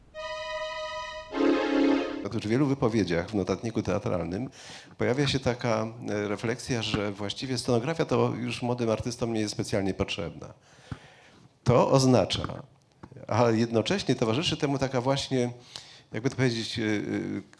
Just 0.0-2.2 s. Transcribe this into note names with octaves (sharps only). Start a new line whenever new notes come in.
D#5 B5
C#4 D#4 F4 G#4 A4 C5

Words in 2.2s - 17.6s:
Otóż w wielu wypowiedziach w notatniku teatralnym pojawia się taka refleksja, że właściwie scenografia to już młodym artystom nie jest specjalnie potrzebna. To oznacza, a jednocześnie towarzyszy temu taka właśnie, jakby to powiedzieć, y, y,